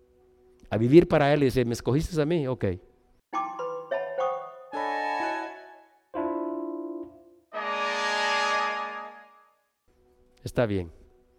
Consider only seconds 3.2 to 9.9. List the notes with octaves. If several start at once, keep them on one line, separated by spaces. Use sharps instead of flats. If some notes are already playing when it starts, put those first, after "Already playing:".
D#4 E4 G5 A5 C6 D6
B4 B5 C6
C#5 E5 F#5 A5 B5
C5 F#5 G5 B5 C#6 D#6
D4 A4 C#5 D#5 F#5 G#5 A5 B5
E4 F#4 F#6
D4 E4 F4 C5
G#3 A#3 D4 D5 D#5 G#5